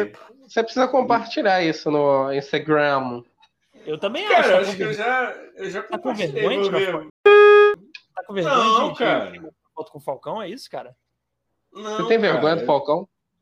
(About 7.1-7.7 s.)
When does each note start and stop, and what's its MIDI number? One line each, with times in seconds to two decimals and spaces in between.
7.26 7.70 68